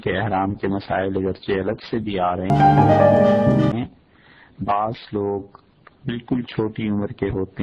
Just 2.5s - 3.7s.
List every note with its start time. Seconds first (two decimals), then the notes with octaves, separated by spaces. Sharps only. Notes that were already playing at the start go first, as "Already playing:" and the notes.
Already playing: D2 D3 G3 F5
2.60 G5
2.77 G#2 G3 A#3 G#5
2.89 D#5
3.00 D5
3.12 A#2 G#3
3.46 C2 C3 D#3 G3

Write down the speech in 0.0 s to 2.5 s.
کے احرام کے مسائل اگرچہ الگ سے بھی آ رہے